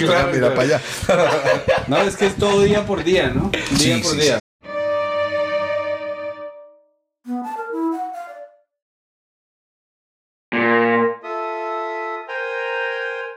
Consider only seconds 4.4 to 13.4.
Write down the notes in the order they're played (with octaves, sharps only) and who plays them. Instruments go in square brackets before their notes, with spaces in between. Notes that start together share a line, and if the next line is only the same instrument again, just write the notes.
[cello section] D#4 D5
[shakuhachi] B3
A5
A#4
E4
F#5
F5
D5
[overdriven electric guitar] A#2
[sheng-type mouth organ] F4 A4 E5 D#6
A#4 C5 G5 G#5 A#5